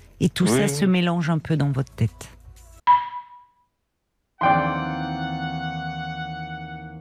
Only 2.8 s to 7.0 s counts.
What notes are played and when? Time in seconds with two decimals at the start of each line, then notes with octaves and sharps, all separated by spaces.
2.87 B5
4.41 D#2 E3 C4 D5 F#5 G5 C6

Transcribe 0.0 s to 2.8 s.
Et tout Oui, ça se mélange un peu dans votre tête.